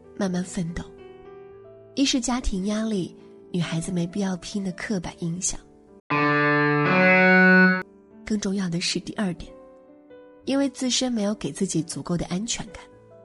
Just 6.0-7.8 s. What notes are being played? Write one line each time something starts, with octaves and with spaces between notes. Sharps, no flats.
D3
F#3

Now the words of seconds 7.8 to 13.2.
更重要的是第二点，因为自身没有给自己足够的安全感，